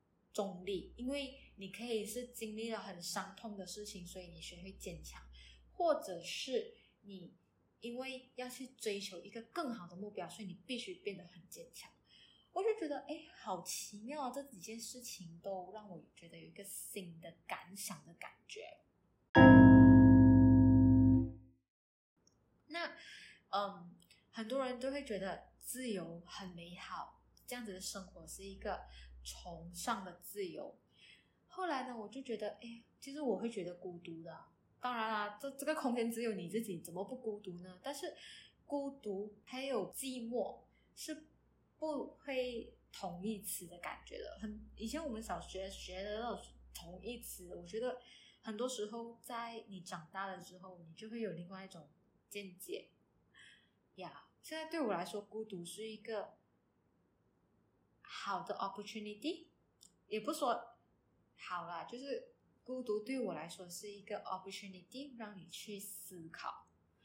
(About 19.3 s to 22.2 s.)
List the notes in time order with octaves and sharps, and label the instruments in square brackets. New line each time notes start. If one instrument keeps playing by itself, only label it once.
[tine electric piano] A#1 G#2 C4 E4 A#5 G#6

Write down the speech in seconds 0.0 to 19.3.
中立，因为你可以是经历了很伤痛的事情，所以你学会坚强，或者是你。因为要去追求一个更好的目标，所以你必须变得很坚强。我就觉得，哎，好奇妙啊！这几件事情都让我觉得有一个新的感想的感觉。